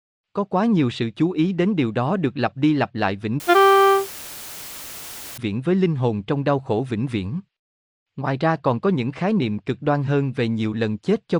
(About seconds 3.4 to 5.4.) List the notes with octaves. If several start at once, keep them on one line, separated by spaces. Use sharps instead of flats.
F4
G4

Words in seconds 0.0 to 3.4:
Có quá nhiều sự chú ý đến điều đó được lặp đi lặp lại vĩnh